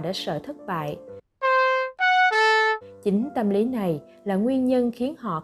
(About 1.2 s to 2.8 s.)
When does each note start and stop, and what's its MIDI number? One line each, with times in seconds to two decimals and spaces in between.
1.43 1.87 72
2.00 2.26 78
2.32 2.73 69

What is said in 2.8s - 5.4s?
Chính tâm lý này là nguyên nhân khiến họ